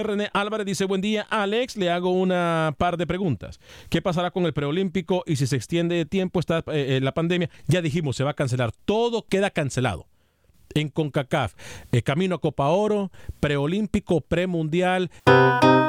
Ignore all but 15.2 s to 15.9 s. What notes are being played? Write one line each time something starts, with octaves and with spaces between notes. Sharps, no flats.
C3 B3 C4
C3 C4 D#4